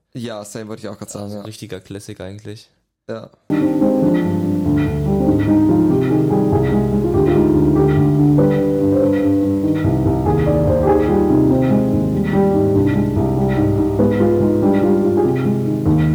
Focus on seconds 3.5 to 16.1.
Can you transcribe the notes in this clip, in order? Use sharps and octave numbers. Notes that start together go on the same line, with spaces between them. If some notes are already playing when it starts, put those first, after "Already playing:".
Already playing: D#3 G3 D4
D#3 C4
G#3 C4
F3 D4
G2
G2
D2
D2
G3
C4
G#2 D4
G#3 D#4
F3 F4
C3 G4
D#3 G#4
G3 G#4
C2 G#4
G#3
G#3
F4
D2 G4
F4
G#3 D#4
D2
D3 G4
D2
D3
G3 B4
D3
G2
C5
G2 B4
G2
G2
D#3
C2
C2
D#2 G#4
D#2 D5
D#2 C5
G4
D#3 G#4
G3 F4
C3 D#4
D#3 C4
G#3
D#2
G3
G3
G#2
C2 D4
G#3
C2
G3
G#2
G#2
G#3 B3
G#3 F4
G#3 D#4
G3 D4
G3 F4
G2 F4
G#4
C3 G4
G#3
D#3
D#2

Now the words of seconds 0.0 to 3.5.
ja, same wollte ich auch gerade sagen. Also ein ja. richtiger Classic eigentlich. ja.